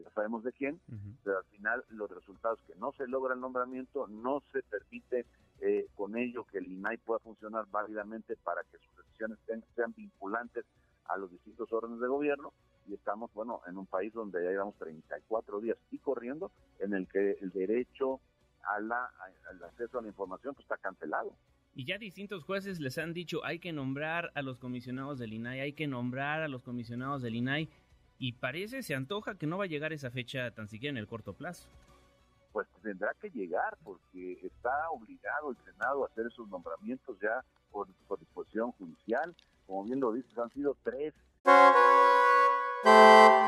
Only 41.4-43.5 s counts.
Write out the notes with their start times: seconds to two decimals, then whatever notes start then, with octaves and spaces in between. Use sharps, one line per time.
41.47 C#4 F#4 C5 C#5
41.74 B4 C#5
42.86 A3 G4 C5 B5 G6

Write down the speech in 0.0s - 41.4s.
ya sabemos de quién, pero al final los resultados que no se logra el nombramiento, no se permite eh, con ello que el INAI pueda funcionar válidamente para que sus decisiones sean vinculantes a los distintos órdenes de gobierno y estamos, bueno, en un país donde ya llevamos 34 días y corriendo en el que el derecho a la, al acceso a la información pues, está cancelado. Y ya distintos jueces les han dicho hay que nombrar a los comisionados del INAI, hay que nombrar a los comisionados del INAI y parece, se antoja que no va a llegar esa fecha tan siquiera en el corto plazo pues tendrá que llegar porque está obligado el Senado a hacer esos nombramientos ya por, disposición judicial. Como bien lo dices, han sido tres